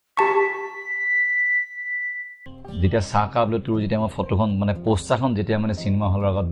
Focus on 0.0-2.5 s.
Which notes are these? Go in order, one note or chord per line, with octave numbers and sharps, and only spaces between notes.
G4 A5 C#6 B6